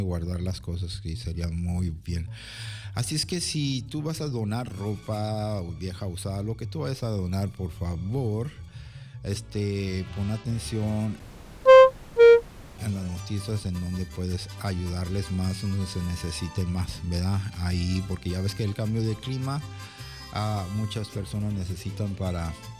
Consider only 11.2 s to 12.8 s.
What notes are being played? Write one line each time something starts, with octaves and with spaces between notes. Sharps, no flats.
C5
A#4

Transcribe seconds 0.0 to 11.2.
guardar las cosas, que sería muy bien. Así es que si tú vas a donar ropa vieja usada, lo que tú vayas a donar, por favor, este, pon atención